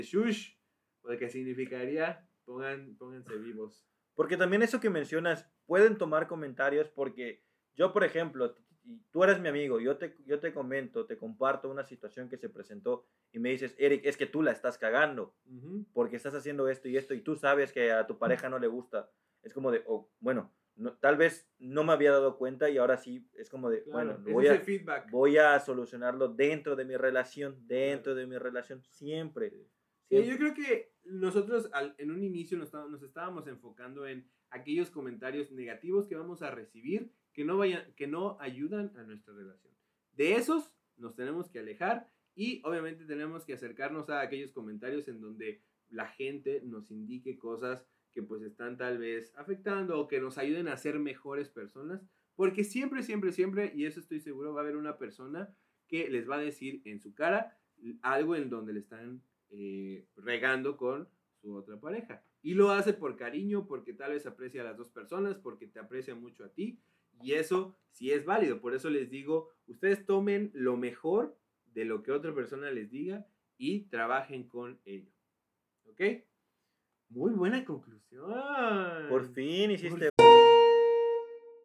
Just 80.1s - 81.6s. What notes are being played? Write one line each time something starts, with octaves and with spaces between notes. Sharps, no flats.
A#4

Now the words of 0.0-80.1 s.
shush, porque significaría pongan, pónganse vivos. Porque también eso que mencionas, pueden tomar comentarios porque yo, por ejemplo, y tú eres mi amigo, yo te, yo te comento, te comparto una situación que se presentó y me dices, Eric, es que tú la estás cagando porque estás haciendo esto y esto y tú sabes que a tu pareja no le gusta. Es como de, oh, bueno, no- tal vez no me había dado cuenta y ahora sí es como de, Claro, bueno, voy a, feedback. voy a solucionarlo dentro de mi relación, dentro de mi relación, siempre. Yo creo que nosotros al- en un inicio nos estábamos enfocando en aquellos comentarios negativos que vamos a recibir que no, vayan, que no ayudan a nuestra relación. De esos nos tenemos que alejar y obviamente tenemos que acercarnos a aquellos comentarios en donde la gente nos indique cosas que pues están tal vez afectando o que nos ayuden a ser mejores personas. Porque siempre, siempre, siempre, y eso estoy seguro, va a haber una persona que les va a decir en su cara algo en donde le están eh, regando con su otra pareja. Y lo hace por cariño, porque tal vez aprecia a las dos personas, porque te aprecia mucho a ti. Y eso sí es válido. Por eso les digo, ustedes tomen lo mejor de lo que otra persona les diga y trabajen con ello. ¿Ok? Muy buena conclusión. Por fin hiciste